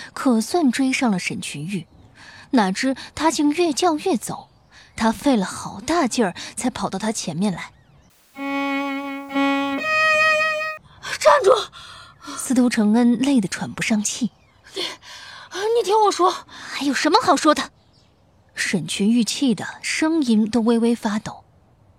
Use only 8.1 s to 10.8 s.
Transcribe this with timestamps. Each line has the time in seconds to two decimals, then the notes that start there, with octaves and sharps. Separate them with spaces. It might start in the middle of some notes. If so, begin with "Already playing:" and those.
8.39 C#4
9.32 C#4
9.83 D#5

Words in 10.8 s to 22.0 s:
站住！司徒承恩累得喘不上气。你，你听我说，还有什么好说的？沈群玉气的声音都微微发抖。